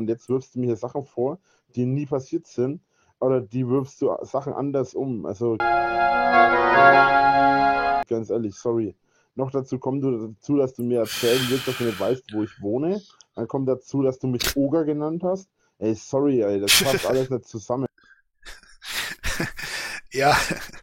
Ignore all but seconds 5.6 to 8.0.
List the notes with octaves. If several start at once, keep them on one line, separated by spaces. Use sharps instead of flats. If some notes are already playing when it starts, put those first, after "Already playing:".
Already playing: A#2 F5 G#5
F#3
F#3
B3
A#2 C#5 F5
F#3 B4 D#5
C#3 C#5 F5
C#4 F5 G#5
C#3
C#4
G#3
B3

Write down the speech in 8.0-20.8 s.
ganz ehrlich, sorry. Noch dazu kommt du dazu, dass du mir erzählen willst, dass du nicht weißt, wo ich wohne. Dann kommt dazu, dass du mich Oger genannt hast. Ey, sorry, ey, das passt alles nicht zusammen. ja,